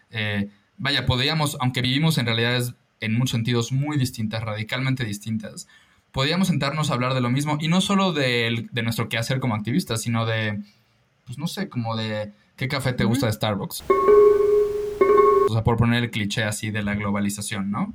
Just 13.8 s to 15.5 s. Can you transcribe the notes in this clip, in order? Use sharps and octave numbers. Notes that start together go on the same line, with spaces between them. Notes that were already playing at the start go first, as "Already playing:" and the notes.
G4
G#4
G4
G#4
G4